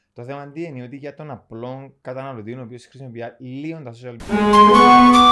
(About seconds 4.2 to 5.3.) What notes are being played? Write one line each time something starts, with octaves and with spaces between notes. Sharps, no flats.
G#3
C6
B3 C#6
D6